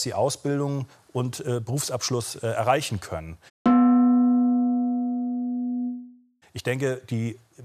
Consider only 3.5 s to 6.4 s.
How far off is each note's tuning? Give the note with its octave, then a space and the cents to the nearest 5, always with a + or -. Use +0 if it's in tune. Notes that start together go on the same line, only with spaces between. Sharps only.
B3 +0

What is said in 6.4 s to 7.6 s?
Ich denke, die